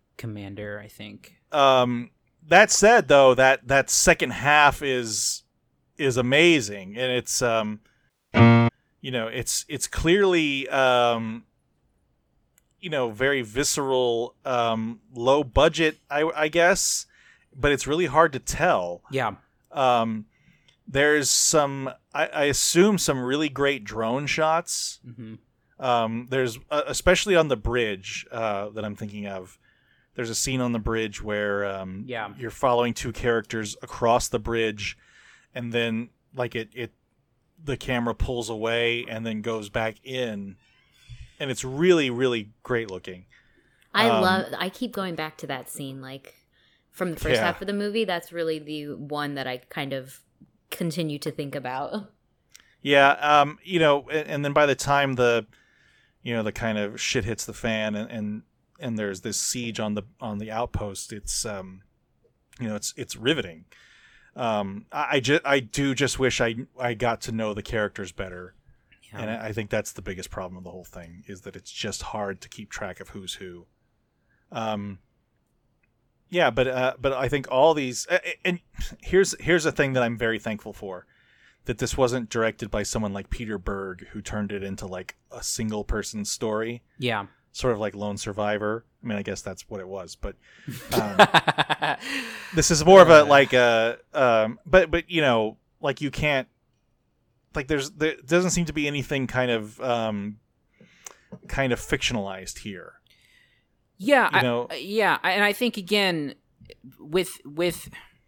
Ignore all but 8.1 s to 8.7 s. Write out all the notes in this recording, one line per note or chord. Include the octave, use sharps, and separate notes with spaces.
A#2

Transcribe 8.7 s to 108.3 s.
you know, it's it's clearly um, you know, very visceral, um, low budget, I, I guess, but it's really hard to tell. Yeah. Um, there's some, I, I assume, some really great drone shots. Mhm. Um, there's uh, especially on the bridge uh, that I'm thinking of. There's a scene on the bridge where um, Yeah. you're following two characters across the bridge, and then like it it the camera pulls away and then goes back in, and it's really really great looking. I Um, love. I keep going back to that scene, like from the first Yeah. half of the movie. That's really the one that I kind of continue to think about. Yeah, um, you know, and, and then by the time the, you know, the kind of shit hits the fan, and and, and there's this siege on the on the outpost. It's um, you know, it's it's riveting. Um, I I, ju- I do just wish I I got to know the characters better, and I, I think that's the biggest problem of the whole thing is that it's just hard to keep track of who's who. Um, yeah, but uh, but I think all these uh, and here's here's a thing that I'm very thankful for that this wasn't directed by someone like Peter Berg who turned it into like a single person story. Yeah. Sort of like Lone Survivor. I mean, I guess that's what it was, but um, this is more of a like a um, but but you know, like you can't like there's there doesn't seem to be anything kind of um kind of fictionalized here. Yeah, You I- uh, yeah, and I think again with with